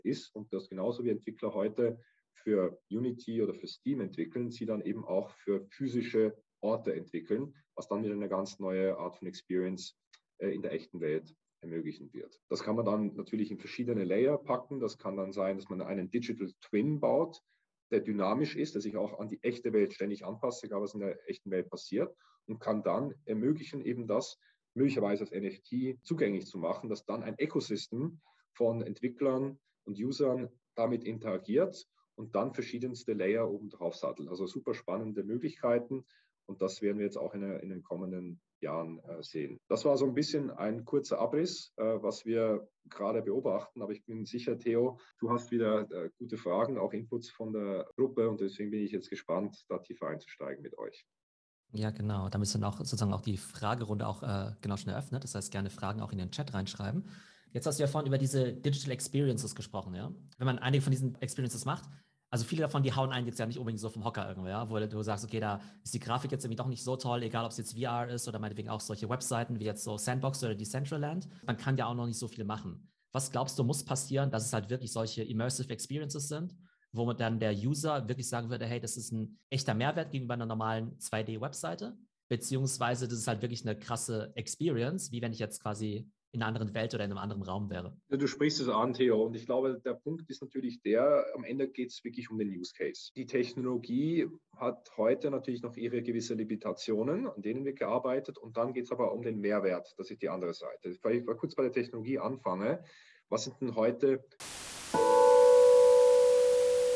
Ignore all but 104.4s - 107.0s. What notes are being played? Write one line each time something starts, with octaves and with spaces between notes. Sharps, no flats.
B4 C#5 A5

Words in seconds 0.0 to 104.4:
ist und das genauso wie Entwickler heute für Unity oder für Steam entwickeln, sie dann eben auch für physische Orte entwickeln, was dann wieder eine ganz neue Art von Experience äh, in der echten Welt ermöglichen wird. Das kann man dann natürlich in verschiedene Layer packen. Das kann dann sein, dass man einen Digital Twin baut, der dynamisch ist, der sich auch an die echte Welt ständig anpasst, egal was in der echten Welt passiert, und kann dann ermöglichen, eben das möglicherweise als NFT zugänglich zu machen, dass dann ein Ecosystem von Entwicklern und Usern damit interagiert und dann verschiedenste Layer oben drauf sattelt. Also super spannende Möglichkeiten und das werden wir jetzt auch in, in den kommenden Jahren äh, sehen. Das war so ein bisschen ein kurzer Abriss, äh, was wir gerade beobachten. Aber ich bin sicher, Theo, du hast wieder äh, gute Fragen, auch Inputs von der Gruppe. Und deswegen bin ich jetzt gespannt, da tiefer einzusteigen mit euch. Ja, genau. Da müssen wir auch sozusagen auch die Fragerunde auch äh, genau schon eröffnet. Das heißt, gerne Fragen auch in den Chat reinschreiben. Jetzt hast du ja vorhin über diese Digital Experiences gesprochen, ja. Wenn man einige von diesen Experiences macht, also viele davon, die hauen einen jetzt ja nicht unbedingt so vom Hocker irgendwo, ja, wo du sagst, okay, da ist die Grafik jetzt irgendwie doch nicht so toll, egal ob es jetzt VR ist oder meinetwegen auch solche Webseiten wie jetzt so Sandbox oder Decentraland. Man kann ja auch noch nicht so viel machen. Was glaubst du, muss passieren, dass es halt wirklich solche Immersive Experiences sind, wo dann der User wirklich sagen würde, hey, das ist ein echter Mehrwert gegenüber einer normalen 2D-Webseite, beziehungsweise das ist halt wirklich eine krasse Experience, wie wenn ich jetzt quasi in einer anderen Welt oder in einem anderen Raum wäre. Ja, du sprichst es an, Theo, und ich glaube, der Punkt ist natürlich der, am Ende geht es wirklich um den Use Case. Die Technologie hat heute natürlich noch ihre gewisse Limitationen, an denen wird gearbeitet, und dann geht es aber um den Mehrwert, das ist die andere Seite. Weil ich mal kurz bei der Technologie anfange, was sind denn heute